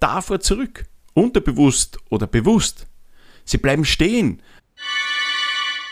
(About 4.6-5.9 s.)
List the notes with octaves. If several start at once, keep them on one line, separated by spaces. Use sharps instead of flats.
C#6 D6 F#6 A6 B6